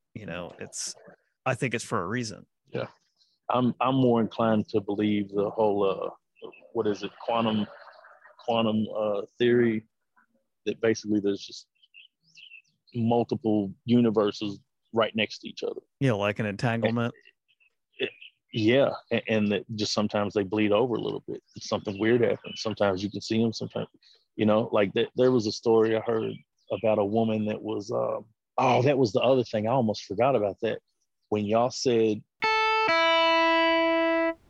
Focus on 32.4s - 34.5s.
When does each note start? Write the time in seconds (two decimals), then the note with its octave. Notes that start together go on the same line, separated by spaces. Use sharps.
32.44 A4
32.89 E4